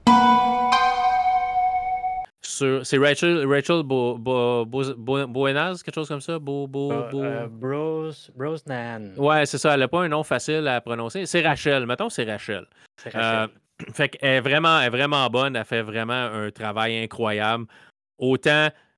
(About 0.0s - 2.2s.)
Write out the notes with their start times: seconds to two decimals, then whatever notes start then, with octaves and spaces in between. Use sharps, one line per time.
0.07 A#3 B4 F#5
0.72 G5 C6 D#6